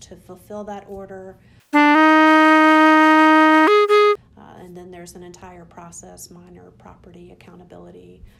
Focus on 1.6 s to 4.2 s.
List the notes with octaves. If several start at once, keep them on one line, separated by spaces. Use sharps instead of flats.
D4
D#4
G#4
G#4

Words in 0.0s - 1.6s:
to fulfill that order.